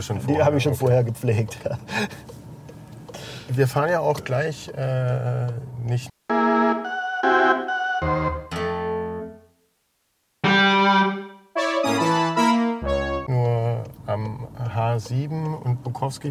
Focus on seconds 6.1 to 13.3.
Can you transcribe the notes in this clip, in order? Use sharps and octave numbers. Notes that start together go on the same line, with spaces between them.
A#3 E4 G#4
F#5
C4 E4 F#4 G4 G5 G#5
F#5
D#2 C5
F2 A3
G3
E4 C#5 D5
A2 A#3 C#4 D#6
E3 A5 B5
A#3 E4 A#4 B5 E6
A#3
C#2 C#5